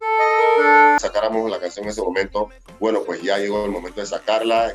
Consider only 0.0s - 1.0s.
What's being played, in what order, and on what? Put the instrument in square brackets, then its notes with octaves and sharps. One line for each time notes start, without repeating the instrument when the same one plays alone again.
[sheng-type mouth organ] A4
D#5
A4
A#4
D4 A4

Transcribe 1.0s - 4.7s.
sacáramos la canción en ese momento, bueno, pues ya llegó el momento de sacarla.